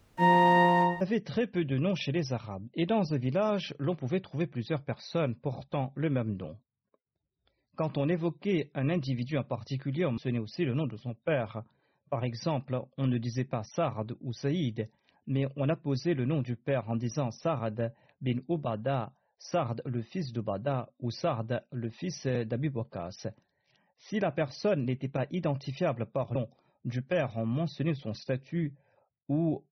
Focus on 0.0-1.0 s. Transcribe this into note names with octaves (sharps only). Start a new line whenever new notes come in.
F3 A#5